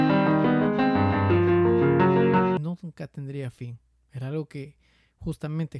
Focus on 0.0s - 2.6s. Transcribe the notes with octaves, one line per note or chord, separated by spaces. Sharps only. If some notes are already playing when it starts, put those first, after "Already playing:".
Already playing: D#3 C4
G3
D#3
B3
G#3
C4
G2
G2
F3
F3
A#3
C#3
F#3
A#3
F#3